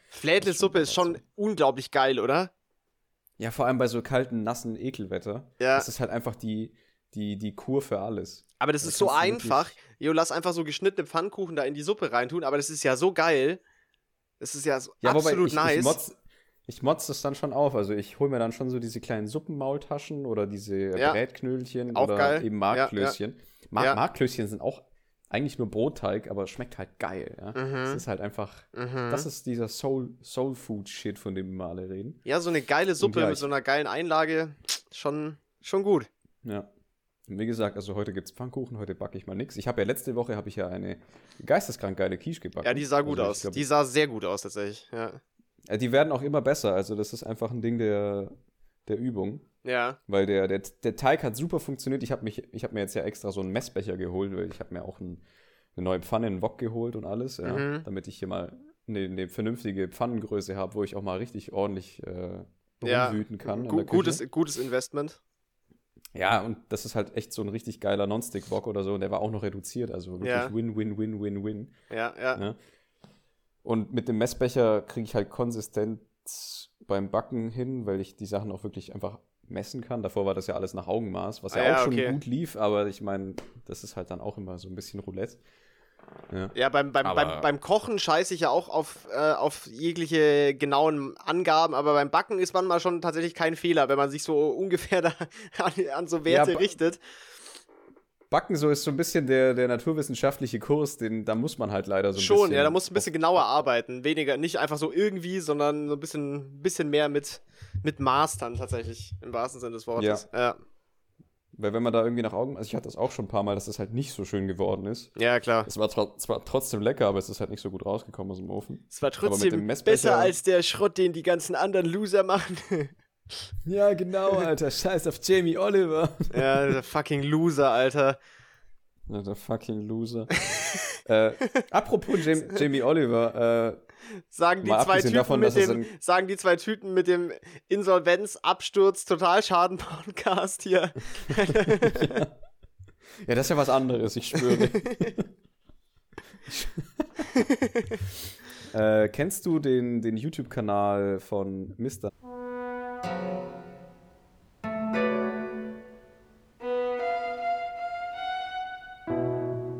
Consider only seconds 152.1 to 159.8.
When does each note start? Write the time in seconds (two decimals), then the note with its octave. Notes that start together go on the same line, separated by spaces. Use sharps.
152.24 B3
153.03 C#3 F3 F#3
154.64 A3
154.93 F#4 B4 C#5 D5
156.61 B3
157.01 F5
157.41 F5
157.77 F5
158.15 F#5
159.07 B2 E4